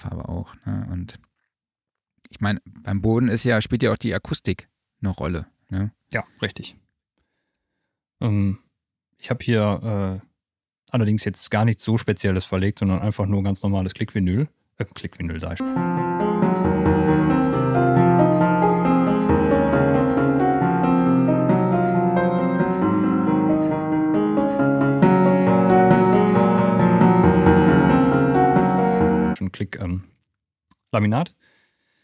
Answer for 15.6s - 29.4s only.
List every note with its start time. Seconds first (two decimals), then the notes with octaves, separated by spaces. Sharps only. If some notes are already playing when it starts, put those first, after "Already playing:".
Already playing: C4
15.76 F3
15.97 F3
16.20 G#3
16.42 F#3
16.64 D#2
16.85 D#2
17.08 D#3
17.30 C4
17.53 C3
17.75 F4
17.96 F3
18.19 D#4
18.41 F3
18.62 G#4
18.85 C4
19.07 G#3
19.29 D#2
19.51 C#4
19.73 C#3
19.94 C4
20.17 C#3
20.40 F#4
20.61 F3
20.83 C4
21.06 C3
21.28 D#4
21.49 F#3
21.72 F4
21.94 F3
22.16 C5
22.38 C4
22.60 F#3
22.81 G#2
23.04 C4
23.27 D#3
23.49 D#4
23.71 D#3
23.92 D#3
24.14 G#3
24.37 C#4
24.59 C#3
24.81 C#3
25.02 F#3
25.26 C#4
25.47 A#2
25.70 F#4
25.91 F#3
26.13 G#3
26.35 A#2
26.58 A#2
26.79 F3
27.01 F#3
27.23 D#2
27.46 D#2
27.68 C#3
27.90 C4
28.11 C#3
28.35 F#4
28.56 F#3
28.78 A#3
29.00 D#2